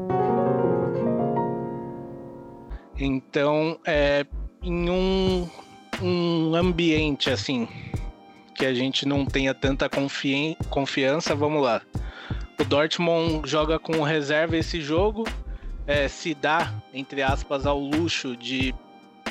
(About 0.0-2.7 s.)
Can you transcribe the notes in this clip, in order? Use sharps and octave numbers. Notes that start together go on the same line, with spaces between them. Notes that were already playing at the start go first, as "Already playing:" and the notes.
Already playing: F#3
C3 F#4
G#4
A#3 A#4
C#5
C3 C5
A#4
F3
G#4
C#3 A#4
C5
A#3
D#5
C#3 F5
F3 A#5